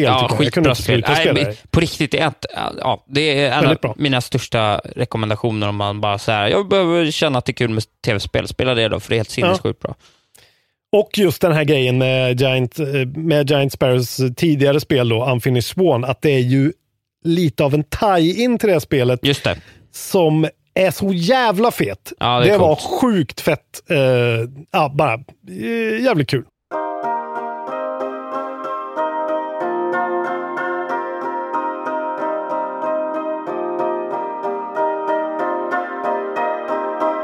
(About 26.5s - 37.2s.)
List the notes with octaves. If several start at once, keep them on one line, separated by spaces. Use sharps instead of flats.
D#4 G4 C5 F5
A#3 G4 A#4 F5
A#3 G4 A#4 F5
C4 G4 C5 D#5
C4 G4 C5 D#5
C4 G4 C5
C4 G4 C5
D#4 A#4 D#5
D#4 A#4 D#5
F3 A#3 F4
F3 A#3 F4
C4 F4 C5 F5
C4 F4 C5 F5
C4 G4 A#4
C4 G4 A#4
C4 D#4 A#4 D#5
C4 D#4 A#4 D#5
G3 C4 D#4
G3 C4 D#4
D#4 C5 D#5
D#4 C5 D#5
F3 A#3 G4 D#5
F3 A#3 G4 D#5
G3 A#3 G4
G3 A#3 G4
G3 D#4 A#4 D#5
G3 D#4 A#4 D#5
G3 C4 F4 C5
G3 C4 F4 C5
G3 A#3 G4 D#5
G3 A#3 G4 D#5
C4 D#4 G4
C4 D#4 G4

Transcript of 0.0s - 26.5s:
Ja, skitbra spel. Nej, men på riktigt, det är, ett, ja, det är en Väldigt bra. av mina största rekommendationer om man bara så här, jag behöver känna att det är kul med tv-spel. Spela det då, för det är helt sinnessjukt bra. Och just den här grejen med Giant, eh, med Giant Sparrows tidigare spel då, Unfinished Swan, att det är ju lite av en tie-in till det här spelet. Just det. Som är så jävla fet. Ja, det är var sjukt fett. Eh, ja, bara eh, jävligt kul.